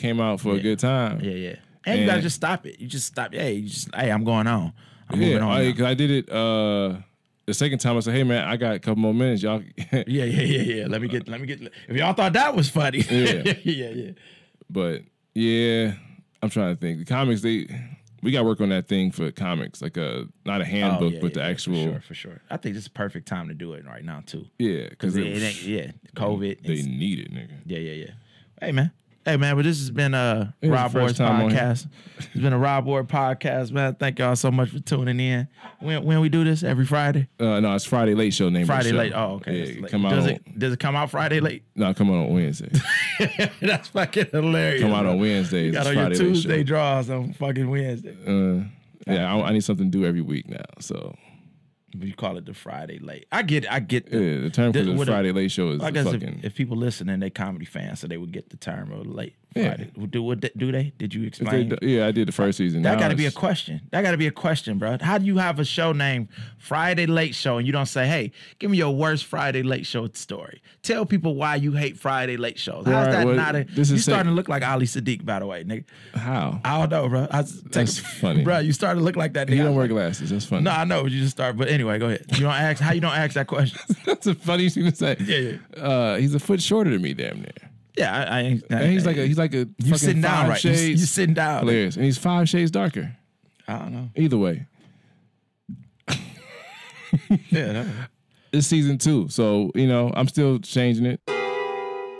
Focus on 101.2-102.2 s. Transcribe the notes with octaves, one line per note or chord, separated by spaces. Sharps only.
A#3 G4 G#4 B4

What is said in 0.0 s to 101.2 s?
came out for a good time. Yeah, yeah. And, you gotta just stop it. You just stop. Hey, you just hey, I'm going on. Yeah, on. I, I did it uh the second time. I said, "Hey man, I got a couple more minutes, y'all." Yeah, yeah, yeah, yeah. Let me get. Let me get. If y'all thought that was funny, Yeah. yeah, yeah. but yeah, I'm trying to think. The comics, they we got to work on that thing for comics, like a not a handbook, Oh, yeah, but the yeah, actual For sure, for sure. I think this is a perfect time to do it right now too. yeah, because Because it, it ain't. Yeah, COVID. they need it, nigga. yeah, yeah, yeah. Hey man. Hey man, but this has been a It Rob Ward first time on here. podcast. It's been a Rob Ward podcast, man. Thank y'all so much for tuning in. When when we do this every Friday, Uh, no, it's Friday late show. Name Friday show. late. Oh, okay. Yeah, late. come out. Does it does it come out Friday late? No, come out on Wednesday. That's fucking hilarious. come out on Wednesday. You got on your Friday Tuesday draws on fucking Wednesday. Uh, yeah, I, I need something to do every week now. So You call it the Friday late. I get. I get. The, yeah, the term for The- the what a- Friday late show is I guess fucking. if, if people listening, they comedy fans, so they would get the term of late Yeah. Do what? Do they? Did you if they explain? yeah, I did the first season. That got to be a question. That got to be a question, bro. How do you have a show named Friday Late Show and you don't say, "Hey, give me your worst Friday Late Show story"? Tell people why you hate Friday Late shows. How's Right, that well, not a? this you is starting to look like Ali Siddiq, by the way, nigga. How? I don't know, bro. I That's funny. bro. You started to look like that. Nigga. I don't wear glasses. That's funny. No, I know. but You just start. But anyway, go ahead. You don't ask. How you don't ask that question? That's a funny thing to say. Yeah, yeah, Uh, he's a foot shorter than me, damn near. Yeah, I, I ain't. And he's like a he's like a you sitting down five right. You, shades you sitting down. hilarious, and he's five shades darker. I don't know. Either way, Yeah, no. it's season two, so you know I'm still changing it.